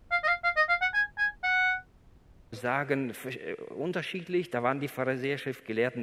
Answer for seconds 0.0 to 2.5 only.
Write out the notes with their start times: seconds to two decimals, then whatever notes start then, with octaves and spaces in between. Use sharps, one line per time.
0.11 F5
0.23 D#5
0.28 F5
0.44 F5
0.57 D#5
0.69 F5
0.81 F#5
0.94 G#5
1.18 G#5
1.43 F#5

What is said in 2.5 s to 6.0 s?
ich sagen, äh, unterschiedlich. Da waren die Pharisäer-Schriftgelehrten,